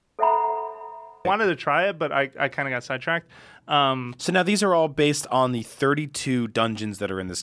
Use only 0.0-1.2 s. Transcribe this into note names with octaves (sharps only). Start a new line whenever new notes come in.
A4 C5 E5 F#5 A#5 B5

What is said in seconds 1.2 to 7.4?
wanted to try it, but I, I kind of got sidetracked. Um, So now these are all based on the 32 dungeons that are in this